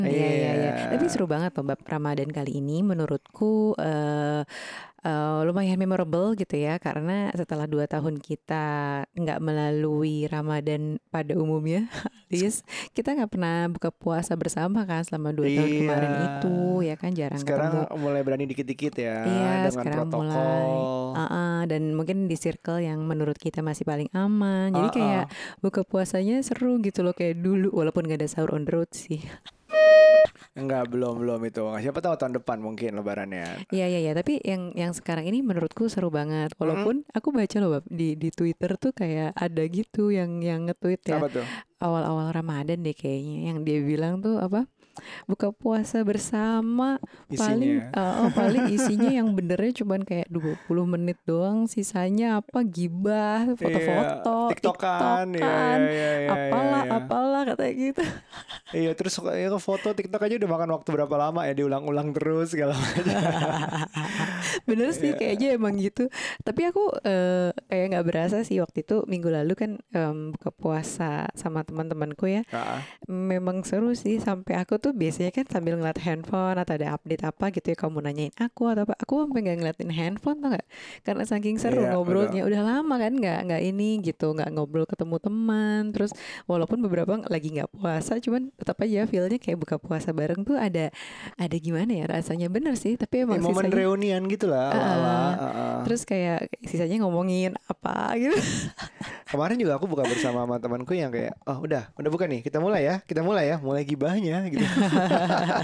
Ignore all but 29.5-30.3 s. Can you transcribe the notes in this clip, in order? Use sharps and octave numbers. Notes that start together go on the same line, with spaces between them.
D#5